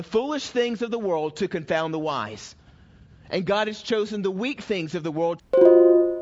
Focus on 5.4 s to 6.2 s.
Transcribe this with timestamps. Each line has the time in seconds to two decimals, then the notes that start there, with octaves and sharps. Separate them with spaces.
5.53 C5
5.57 F#4
5.61 F4
5.65 D#5